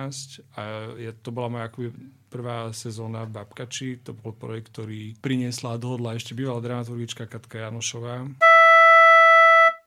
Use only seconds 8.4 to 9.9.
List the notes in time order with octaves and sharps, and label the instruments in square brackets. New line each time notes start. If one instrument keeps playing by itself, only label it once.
[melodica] E5